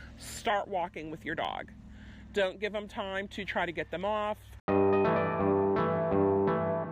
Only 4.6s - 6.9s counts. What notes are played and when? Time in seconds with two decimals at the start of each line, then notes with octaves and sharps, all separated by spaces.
4.68 G2 D#5
4.93 D#5
5.05 E3 A3
5.16 D5
5.40 G2
5.76 E3 A3
6.11 G2
6.47 E3 A3